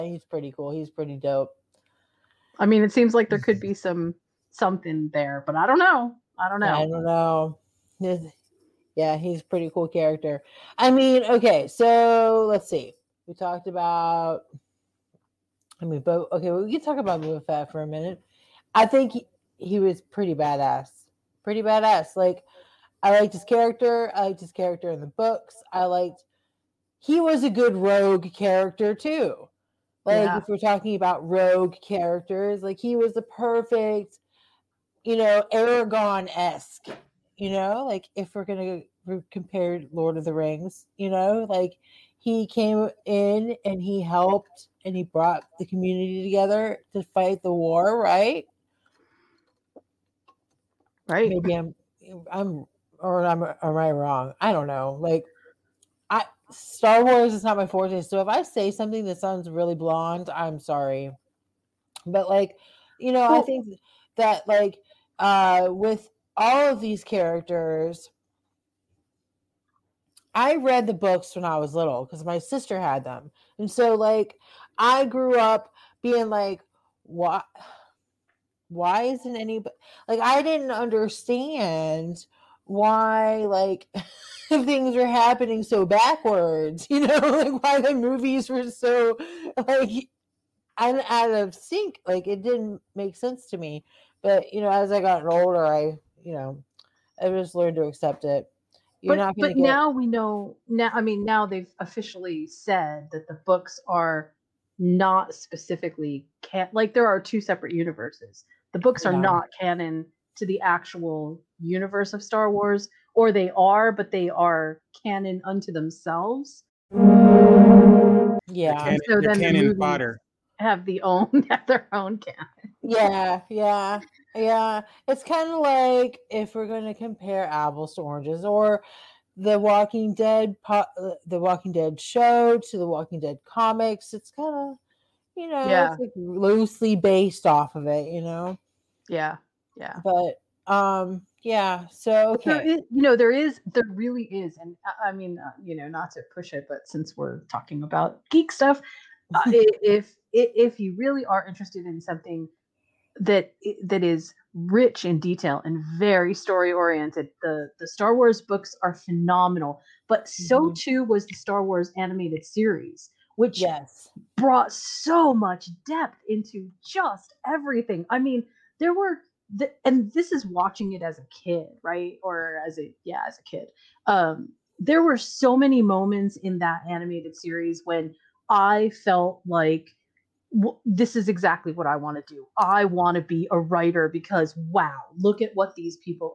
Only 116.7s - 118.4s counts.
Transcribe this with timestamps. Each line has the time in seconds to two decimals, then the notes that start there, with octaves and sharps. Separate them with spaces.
116.94 G3 G#3 A#3